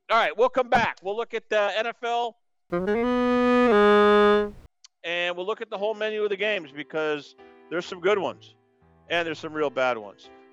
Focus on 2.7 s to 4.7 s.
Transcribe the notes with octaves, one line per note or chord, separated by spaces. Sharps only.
F3
F#3
G#3
A#3
B3
A#3
G#3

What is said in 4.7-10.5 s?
and we'll look at the whole menu of the games because there's some good ones and there's some real bad ones.